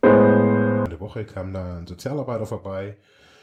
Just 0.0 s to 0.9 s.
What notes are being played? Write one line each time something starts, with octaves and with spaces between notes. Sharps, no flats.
A2 G#3 B3 C5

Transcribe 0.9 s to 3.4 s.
in der Woche kam da ein Sozialarbeiter vorbei,